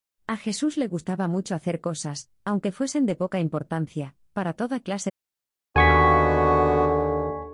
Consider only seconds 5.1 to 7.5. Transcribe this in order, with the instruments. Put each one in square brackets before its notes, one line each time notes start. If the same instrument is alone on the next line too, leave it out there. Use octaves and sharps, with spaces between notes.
[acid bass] D#2 [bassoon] D3 [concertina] B3 F#4 [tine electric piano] G#5 C#6 B6